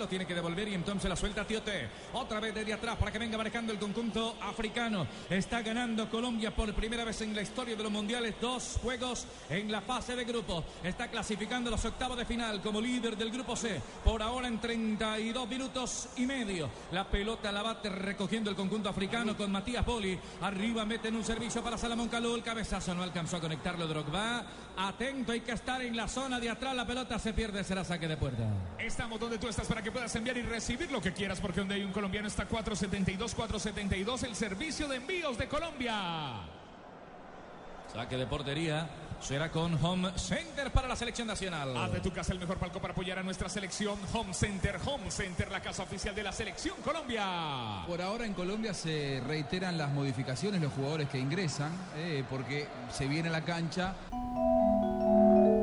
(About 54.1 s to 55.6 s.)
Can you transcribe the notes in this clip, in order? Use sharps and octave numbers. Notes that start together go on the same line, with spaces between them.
B3 F#5
B3 E5
G#3
F#4 F#5
E5
G#3
E5
F#4
D#5
A4